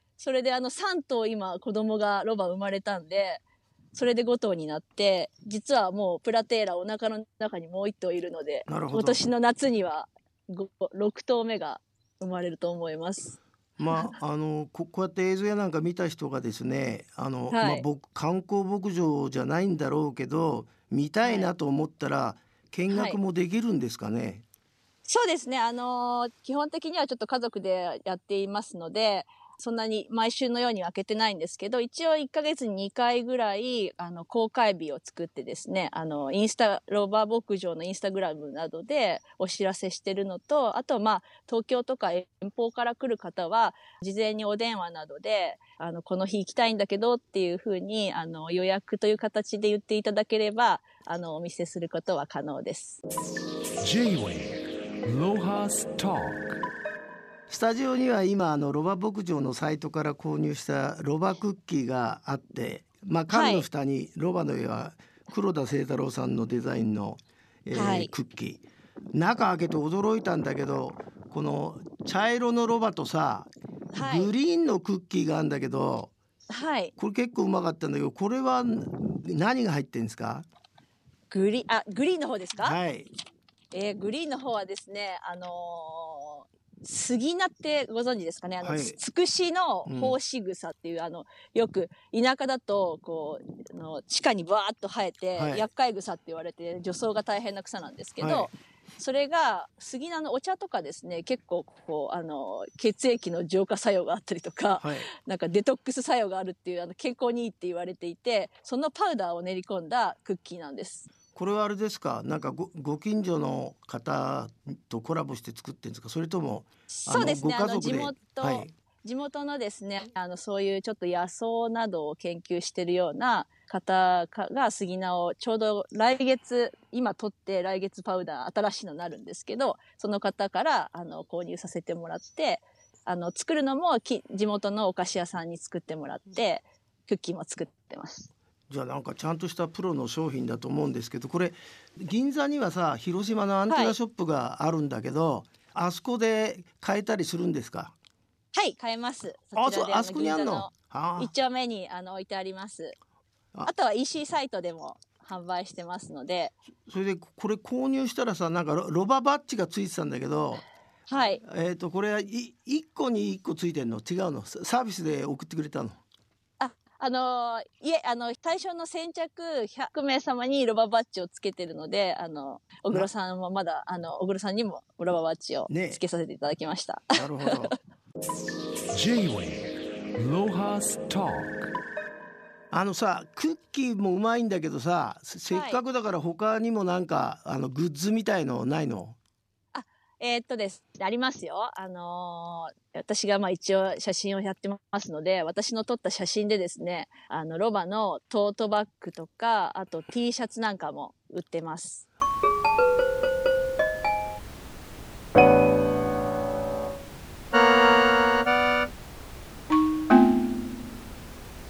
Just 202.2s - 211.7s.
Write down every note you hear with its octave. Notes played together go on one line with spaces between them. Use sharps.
C#6
G#4
A5
B4
C5
C5
C5
D#5
G#5
A1 B3 D4 F#5 D#7
A#3 B3 C#5 A#5 F6 F#6
B3 D5 F#5 F6
D#4 C#6
A3 B3 C4 F4 G5 G#5